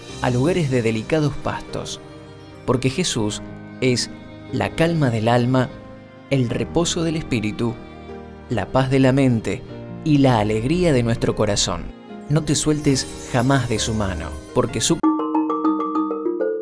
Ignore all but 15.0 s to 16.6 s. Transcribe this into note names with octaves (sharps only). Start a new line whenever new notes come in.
D#4 D6
A#4 C6
D#4 A#5
A#4 D6
D#4 D#6
A#4 D6
D#4 D#6
A#4
F4
A4 C5